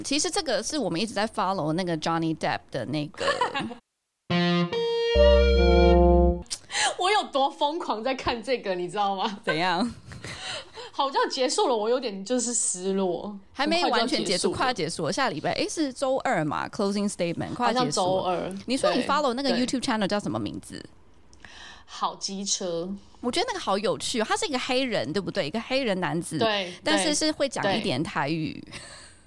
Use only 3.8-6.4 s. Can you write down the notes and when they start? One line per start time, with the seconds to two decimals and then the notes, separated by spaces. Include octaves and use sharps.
4.31 F3
4.73 A#4
5.15 C2 D5
5.56 F3